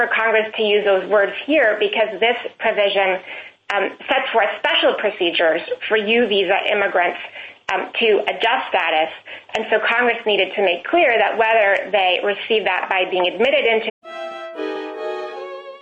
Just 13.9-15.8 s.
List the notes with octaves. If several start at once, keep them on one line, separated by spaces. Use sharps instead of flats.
F4 E5 G5
D#4 G4 A4 B4 D#5 G#5
F#4 A4 A#4 D#5 G#5
C#5